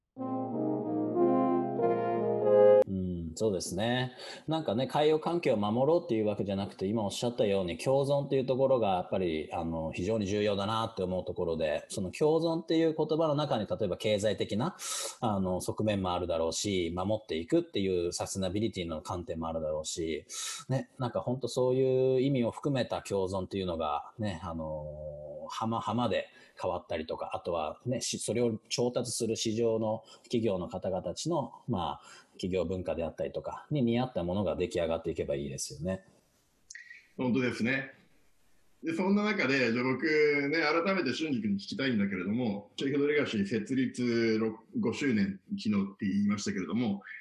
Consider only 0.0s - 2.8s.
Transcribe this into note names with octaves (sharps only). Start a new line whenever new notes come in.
A#2 G#3 C4
C3 G#3 A#3 D#4
A#2 F3 G#3 A#3 D#4
C3 G#3 C4 F4
C3 G#3
A#2 F3 G#3 F4 A#4
A#2 G#3
A#2 G#3 G#4 C5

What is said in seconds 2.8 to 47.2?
うん、そうですね。なんかね、海洋環境を守ろうっていうわけじゃなくて、今おっしゃったように共存っていうところがやっぱり、あの、非常に重要だなって思うところで、その共存っていう言葉の中に、例えば経済的な、あの、側面もあるだろうし、守っていくっていうサステナビリティの観点もあるだろうし、ね、なんか本当そういう意味を含めた共存っていうのが、ね、あの、浜浜で変わったりとか、あとはね、それを調達する市場の企業の方々たちの、まあ、企業文化であったりとかに似合ったものが出来上がっていけばいいですよね。本当ですね。で、そんな中で、じゃ僕ね、改めて春菊に聞きたいんだけれども、シェイフドレガシー設立 5周年昨日って言いましたけれども、